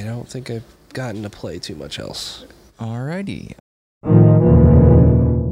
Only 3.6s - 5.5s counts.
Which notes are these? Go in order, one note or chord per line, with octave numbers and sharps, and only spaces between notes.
A2 D#3 F3
F1 D#2 A#2 C#3 E3 F3